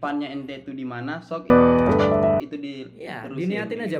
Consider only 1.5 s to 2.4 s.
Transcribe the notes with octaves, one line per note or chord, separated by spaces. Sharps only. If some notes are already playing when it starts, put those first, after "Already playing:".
Already playing: E2 B2 B3 B4 D5
G2 D3 A3 B4
D5
E5
E5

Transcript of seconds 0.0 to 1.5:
pannya ente itu di mana? Sok